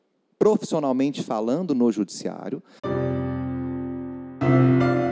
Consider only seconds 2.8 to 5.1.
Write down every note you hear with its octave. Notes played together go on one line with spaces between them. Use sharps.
F2 C3 G3 D5
C2 C3 F3 E5
D5 F5